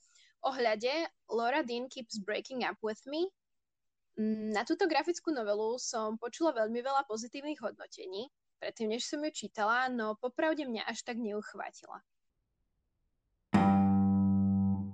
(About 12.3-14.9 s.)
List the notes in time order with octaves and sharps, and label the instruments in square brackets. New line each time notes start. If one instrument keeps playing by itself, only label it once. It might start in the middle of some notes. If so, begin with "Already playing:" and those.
[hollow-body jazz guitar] G2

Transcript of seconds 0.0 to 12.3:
ohľade Laura Dean Keeps Breaking Up With Me. Mm, na túto grafickú novelu som počula veľmi veľa pozitívnych hodnotení, predtým než som ju čítala, no popravde mňa až tak neuchvátila.